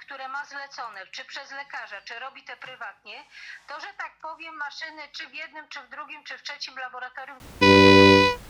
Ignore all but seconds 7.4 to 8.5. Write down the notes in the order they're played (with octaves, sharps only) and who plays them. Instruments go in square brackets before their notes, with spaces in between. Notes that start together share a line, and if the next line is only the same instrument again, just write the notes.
[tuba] G2 [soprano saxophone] B4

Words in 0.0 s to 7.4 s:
które ma zlecone, czy przez lekarza, czy robi te prywatnie, to, że tak powiem, maszyny, czy w jednym, czy w drugim, czy w trzecim laboratorium,